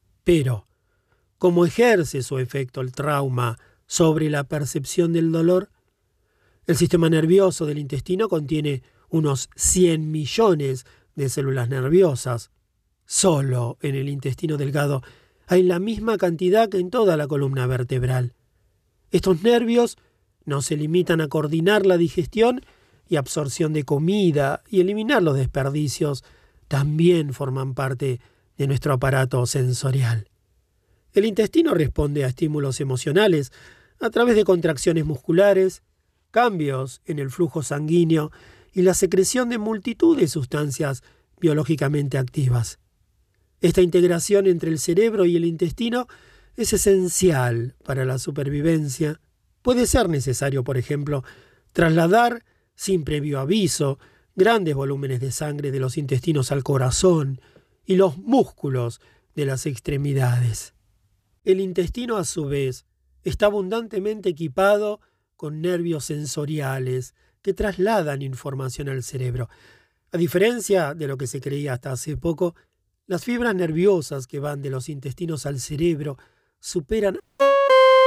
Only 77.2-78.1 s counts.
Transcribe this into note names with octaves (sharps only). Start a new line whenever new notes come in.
C#5
C5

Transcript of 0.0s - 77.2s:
Pero, ¿cómo ejerce su efecto el trauma sobre la percepción del dolor? El sistema nervioso del intestino contiene unos 100 millones de células nerviosas. Solo en el intestino delgado hay la misma cantidad que en toda la columna vertebral. Estos nervios no se limitan a coordinar la digestión y absorción de comida y eliminar los desperdicios, también forman parte de nuestro aparato sensorial. El intestino responde a estímulos emocionales a través de contracciones musculares, cambios en el flujo sanguíneo y la secreción de multitud de sustancias biológicamente activas. Esta integración entre el cerebro y el intestino es esencial para la supervivencia. Puede ser necesario, por ejemplo, trasladar, sin previo aviso, grandes volúmenes de sangre de los intestinos al corazón y los músculos de las extremidades. El intestino, a su vez, está abundantemente equipado con nervios sensoriales que trasladan información al cerebro. A diferencia de lo que se creía hasta hace poco, las fibras nerviosas que van de los intestinos al cerebro superan